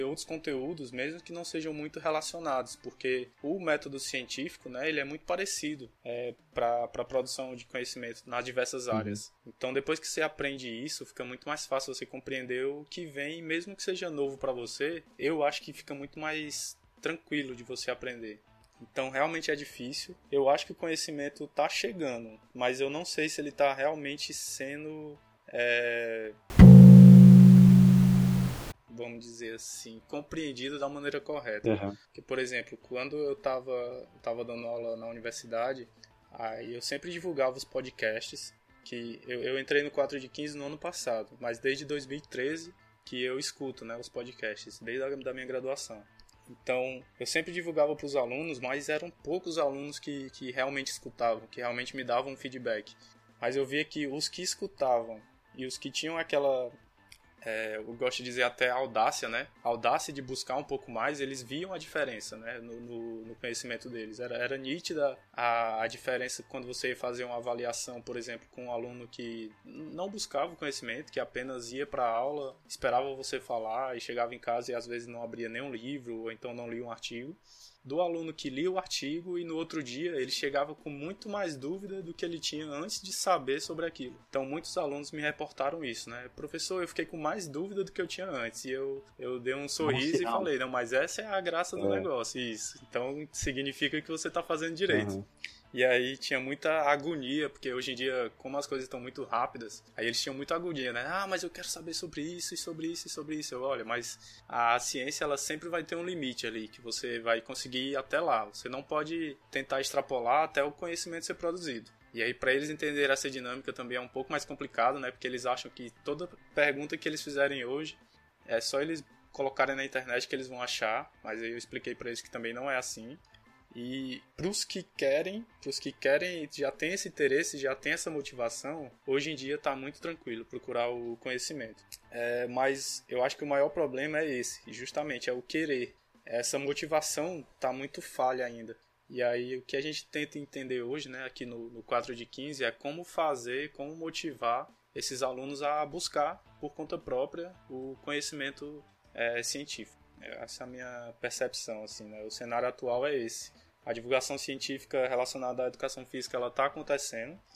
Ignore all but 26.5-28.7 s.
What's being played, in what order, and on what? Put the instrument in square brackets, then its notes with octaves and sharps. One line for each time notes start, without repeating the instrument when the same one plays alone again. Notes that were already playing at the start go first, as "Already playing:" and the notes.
[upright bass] C3 F#3